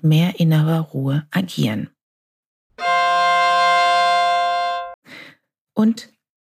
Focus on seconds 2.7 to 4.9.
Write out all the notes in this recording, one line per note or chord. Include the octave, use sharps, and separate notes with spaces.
C5 F5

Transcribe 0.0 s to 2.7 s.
mehr innerer Ruhe agieren.